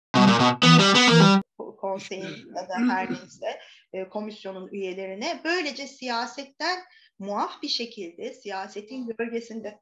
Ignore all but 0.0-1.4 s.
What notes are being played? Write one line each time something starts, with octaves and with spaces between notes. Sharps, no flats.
B2 G3
A#2
B2
E3 B3
G3
B3
E3 A#3
G3